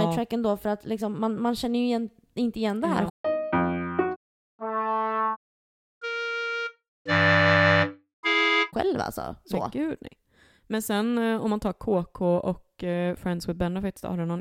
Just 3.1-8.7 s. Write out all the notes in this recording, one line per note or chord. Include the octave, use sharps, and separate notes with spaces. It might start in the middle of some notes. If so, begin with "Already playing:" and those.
D#5
F2
F#4
A3
A#4
G2 E3 D5
E4 G#4 F5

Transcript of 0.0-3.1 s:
sidetrack ändå för att liksom, man, man känner ju igen, inte igen det här Ja.